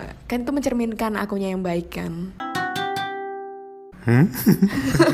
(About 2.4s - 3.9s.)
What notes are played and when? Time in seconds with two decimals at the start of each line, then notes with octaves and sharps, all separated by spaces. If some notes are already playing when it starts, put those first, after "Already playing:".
Already playing: C4 E4
2.55 F#4
2.76 G4
2.96 G4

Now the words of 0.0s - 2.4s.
kan itu mencerminkan akunya yang baik kan.